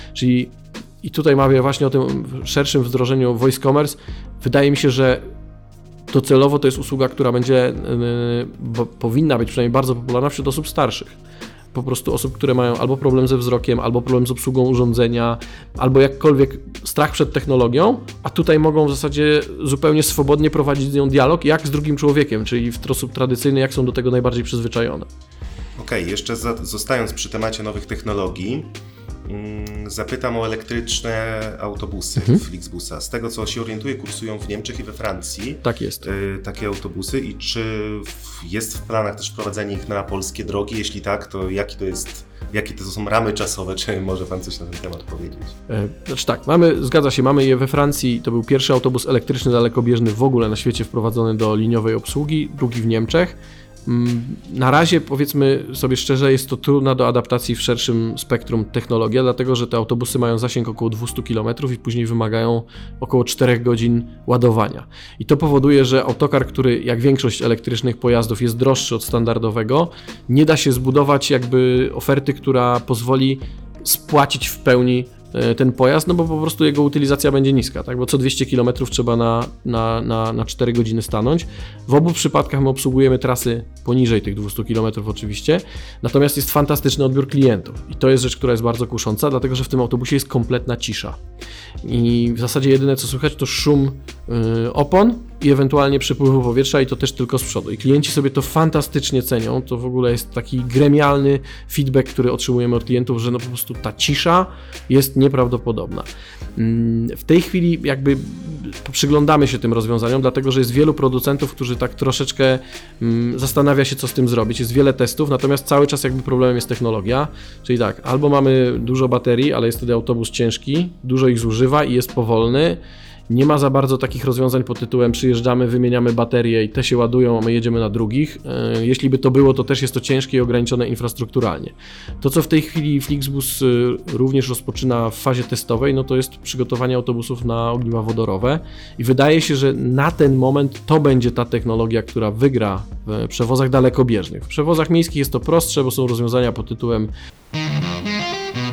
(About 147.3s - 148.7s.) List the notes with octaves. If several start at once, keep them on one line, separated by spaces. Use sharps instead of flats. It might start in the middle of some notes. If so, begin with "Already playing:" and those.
D#3
D2
F2
G#3
F4
G4
B2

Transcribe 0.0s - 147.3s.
Czyli i tutaj mówię właśnie o tym szerszym wdrożeniu voice commerce. Wydaje mi się, że docelowo to jest usługa, która będzie, yy, powinna być przynajmniej bardzo popularna wśród osób starszych. Po prostu osób, które mają albo problem ze wzrokiem, albo problem z obsługą urządzenia, albo jakkolwiek strach przed technologią, a tutaj mogą w zasadzie zupełnie swobodnie prowadzić z nią dialog, jak z drugim człowiekiem, czyli w sposób tradycyjny, jak są do tego najbardziej przyzwyczajone. Okej, okay, jeszcze za, zostając przy temacie nowych technologii, mm, zapytam o elektryczne autobusy mhm. Flixbusa. Z tego co się orientuję, kursują w Niemczech i we Francji. Tak jest. Y, takie autobusy i czy jest w planach też wprowadzenie ich na polskie drogi? Jeśli tak, to jaki to jest jakie to są ramy czasowe, czy może Pan coś na ten temat powiedzieć? E, znaczy tak, mamy, zgadza się, mamy je we Francji, to był pierwszy autobus elektryczny dalekobieżny w ogóle na świecie wprowadzony do liniowej obsługi, drugi w Niemczech. Mm, na razie, powiedzmy sobie szczerze, jest to trudna do adaptacji w szerszym spektrum technologia, dlatego że te autobusy mają zasięg około 200 km i później wymagają około 4 godzin ładowania. I to powoduje, że autokar, który jak większość elektrycznych pojazdów jest droższy od standardowego, nie da się zbudować jakby oferty, która pozwoli spłacić w pełni ten pojazd, no bo po prostu jego utylizacja będzie niska, tak? bo co 200 km trzeba na, na, na, na 4 godziny stanąć. W obu przypadkach my obsługujemy trasy poniżej tych 200 km oczywiście, natomiast jest fantastyczny odbiór klientów i to jest rzecz, która jest bardzo kusząca, dlatego że w tym autobusie jest kompletna cisza i w zasadzie jedyne co słychać to szum yy, opon i ewentualnie przepływu powietrza i to też tylko z przodu. I klienci sobie to fantastycznie cenią. To w ogóle jest taki gremialny feedback, który otrzymujemy od klientów, że no po prostu ta cisza jest nieprawdopodobna. Mm, w tej chwili jakby przyglądamy się tym rozwiązaniom, dlatego że jest wielu producentów, którzy tak troszeczkę mm, zastanawia się, co z tym zrobić. Jest wiele testów, natomiast cały czas jakby problemem jest technologia. Czyli tak, albo mamy dużo baterii, ale jest wtedy autobus ciężki, dużo ich zużywa i jest powolny nie ma za bardzo takich rozwiązań pod tytułem przyjeżdżamy, wymieniamy baterie i te się ładują, a my jedziemy na drugich. E, jeśli by to było, to też jest to ciężkie i ograniczone infrastrukturalnie. To, co w tej chwili Flixbus e, również rozpoczyna w fazie testowej, no to jest przygotowanie autobusów na ogniwa wodorowe i wydaje się, że na ten moment to będzie ta technologia, która wygra w przewozach dalekobieżnych. W przewozach miejskich jest to prostsze, bo są rozwiązania pod tytułem